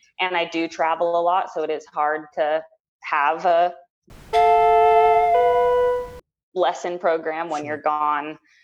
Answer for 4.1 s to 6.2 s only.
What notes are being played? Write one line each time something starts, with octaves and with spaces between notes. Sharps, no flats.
A4 F5
B4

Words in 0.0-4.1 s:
I, and I do travel a lot. So it is hard to have a